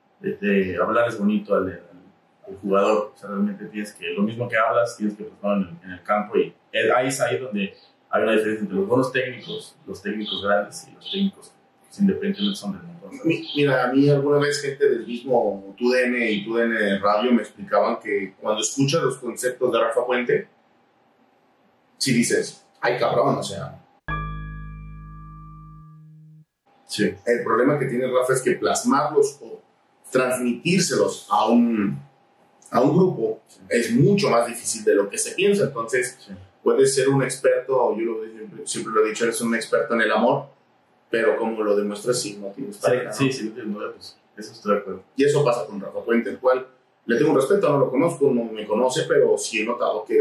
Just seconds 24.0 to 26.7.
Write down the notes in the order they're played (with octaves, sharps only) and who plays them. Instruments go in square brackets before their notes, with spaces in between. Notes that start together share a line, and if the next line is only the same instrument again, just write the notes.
[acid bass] G#1 [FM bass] D#3 [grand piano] D6 G#6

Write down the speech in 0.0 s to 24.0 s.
este, hablarles bonito al, al, al, jugador. O sea, realmente tienes que, lo mismo que hablas, tienes que plasmarlo en, en, el campo. Y ahí es ahí donde hay una diferencia entre los buenos técnicos, los técnicos grandes y los técnicos independientemente son del montón. Mira, a mí alguna vez gente del mismo TUDN y TUDN Radio me explicaban que cuando escuchas los conceptos de Rafa Puente, si dices, ay cabrón, o sea,